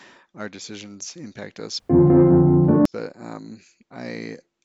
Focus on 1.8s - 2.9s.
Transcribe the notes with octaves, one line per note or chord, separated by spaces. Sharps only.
F2 D3 F3 C4 F4
C4 F4
F2 D3 F3
A3 D4